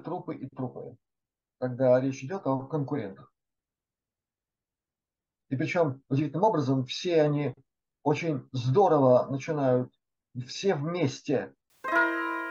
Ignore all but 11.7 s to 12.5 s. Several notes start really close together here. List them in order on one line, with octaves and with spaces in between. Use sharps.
C5 D#5 E4 A#4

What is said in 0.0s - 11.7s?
трупы и трупы, когда речь идет о конкурентах. И причем удивительным образом все они очень здорово начинают все вместе